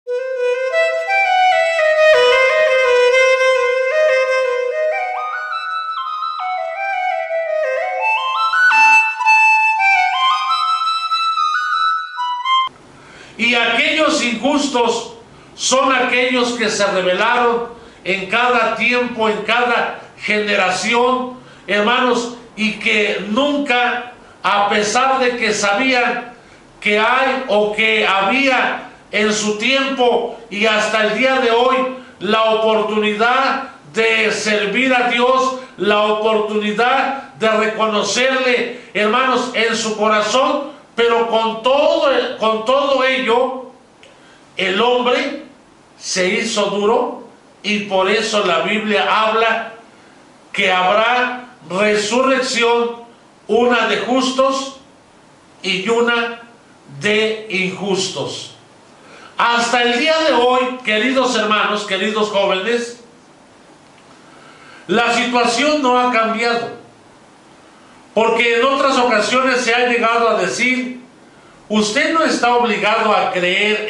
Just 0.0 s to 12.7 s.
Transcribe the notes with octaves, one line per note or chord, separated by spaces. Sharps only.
B4
C5
B4
C5
E5
G5
F#5
E5
D#5
D#5
B4
C5
D#5
C5
B4
C5
C5
B4
C5
D#5
C5
C5
B4
D#5
G5
F#5
D#6
F#6
E6
E6
E6
C6
D#6
E6
F#5
E5
G5
F#5
E5
E5
D#5
C5
E5
F#5
A5
C6
E6
F#6
A5
B5
A5
G5
F#5
C6
D#6
E6
E6
E6
E6
D#6
F#6
E6
B5
B5
C6